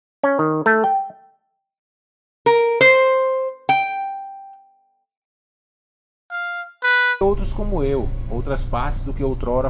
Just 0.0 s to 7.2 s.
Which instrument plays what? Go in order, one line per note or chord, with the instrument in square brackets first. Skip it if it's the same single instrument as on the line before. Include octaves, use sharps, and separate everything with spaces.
[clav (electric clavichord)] C#4
D#3
A3
G5
[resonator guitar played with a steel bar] A#4
C5
G5
[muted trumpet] F5
B4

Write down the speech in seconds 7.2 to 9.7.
outros como eu, outras partes do que outrora